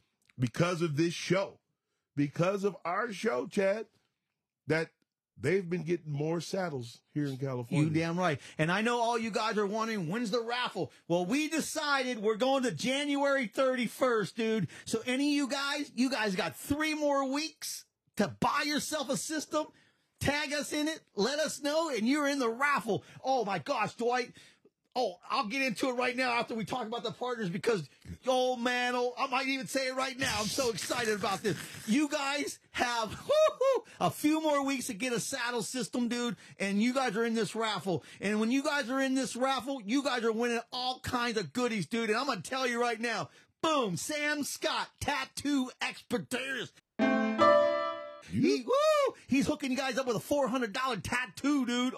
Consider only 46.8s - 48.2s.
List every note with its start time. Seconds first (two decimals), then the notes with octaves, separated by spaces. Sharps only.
46.99 A3 C4
47.38 E4 D5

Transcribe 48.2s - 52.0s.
He, woo, he's hooking you guys up with a $400 tattoo, dude.